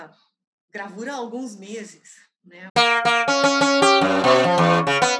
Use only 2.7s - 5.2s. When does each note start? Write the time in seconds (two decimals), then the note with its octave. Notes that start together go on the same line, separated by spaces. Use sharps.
2.76 A#3
3.05 A#3
3.28 C#4
3.44 C#4
3.61 C#4
3.82 G4
4.01 F#2
4.24 B2
4.44 F3
4.58 E2
4.87 C#3
5.02 B3